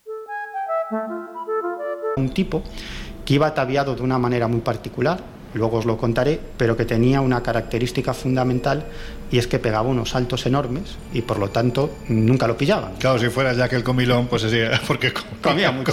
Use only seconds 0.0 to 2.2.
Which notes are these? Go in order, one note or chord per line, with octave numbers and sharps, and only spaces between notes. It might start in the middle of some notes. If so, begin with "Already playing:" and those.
A4
G#5
G5
E5
A3
F4
B5
A4
F4
D5
A4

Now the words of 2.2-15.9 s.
un tipo que iba ataviado de una manera muy particular, luego os lo contaré, pero que tenía una característica fundamental y es que pegaba unos saltos enormes y por lo tanto nunca lo pillaban. Claro, si fuera Jack el comilón, pues sí, porque com- Comía mucho.